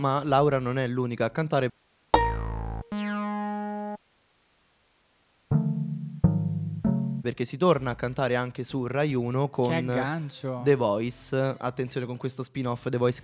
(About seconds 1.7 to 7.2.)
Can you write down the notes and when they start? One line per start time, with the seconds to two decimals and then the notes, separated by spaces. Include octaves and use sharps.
2.14 A1 A#4 A#5
2.92 G#3
5.51 D3 D#3 F3 A3
6.24 G#2 D#3 F3 F#3
6.85 C#3 F#3 A3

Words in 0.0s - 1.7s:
ma Laura non è l'unica a cantare